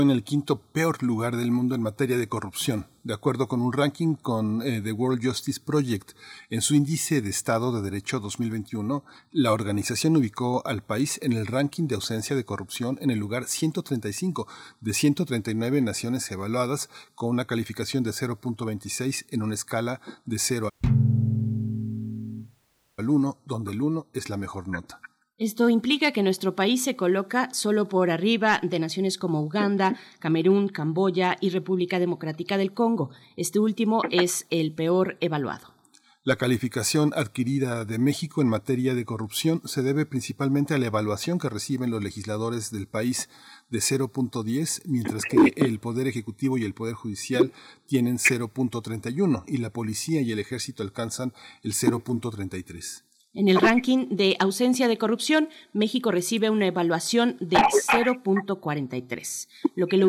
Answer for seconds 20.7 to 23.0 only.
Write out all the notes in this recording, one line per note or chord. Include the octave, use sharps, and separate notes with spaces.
A2 C3